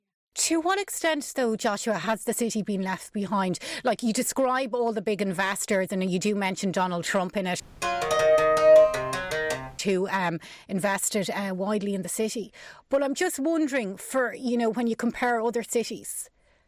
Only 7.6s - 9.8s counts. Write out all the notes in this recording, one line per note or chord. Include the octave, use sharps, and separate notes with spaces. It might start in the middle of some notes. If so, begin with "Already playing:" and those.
F#3 F4
D#3
D#5
D#3
D#3
D#4
C4
C3
F#3
D#3
C3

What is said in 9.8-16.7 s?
who um, invested uh, widely in the city. But I'm just wondering, for you know, when you compare other cities,